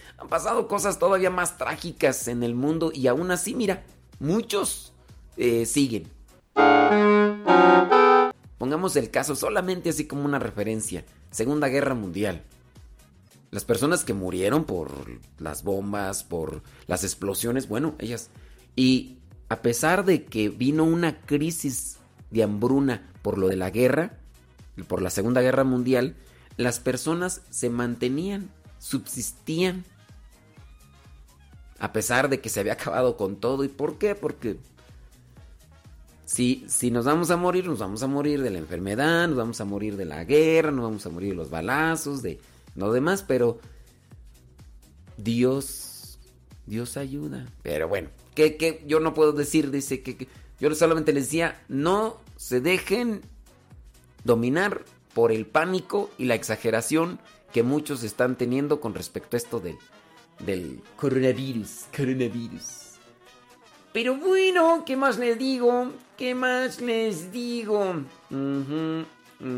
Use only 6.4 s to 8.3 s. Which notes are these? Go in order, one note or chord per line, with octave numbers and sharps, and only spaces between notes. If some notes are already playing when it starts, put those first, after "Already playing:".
A2 D4 G#4 F5 F#5
G#3
F3 F#3 C#4 D#4
B3 G#4 A4 G5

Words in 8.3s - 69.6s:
Pongamos el caso solamente así como una referencia. Segunda Guerra Mundial. Las personas que murieron por las bombas, por las explosiones, bueno, ellas. Y a pesar de que vino una crisis de hambruna por lo de la guerra, por la Segunda Guerra Mundial, las personas se mantenían, subsistían. A pesar de que se había acabado con todo. ¿Y por qué? Porque si, si nos vamos a morir, nos vamos a morir de la enfermedad, nos vamos a morir de la guerra, nos vamos a morir de los balazos, de lo demás, pero Dios, Dios ayuda. Pero bueno, que, yo no puedo decir, dice que, yo solamente les decía, no se dejen dominar por el pánico y la exageración que muchos están teniendo con respecto a esto del, del coronavirus. Coronavirus. Pero bueno, ¿qué más les digo? ¿Qué más les digo?